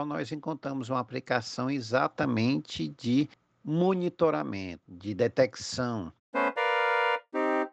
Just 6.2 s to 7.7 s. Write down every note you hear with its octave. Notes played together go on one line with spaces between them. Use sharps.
A3 B3 C#4 B4 C5
A#4 B4 D5 F5 A#5
C4 D#4 G4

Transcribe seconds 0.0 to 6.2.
nós encontramos uma aplicação exatamente de monitoramento, de detecção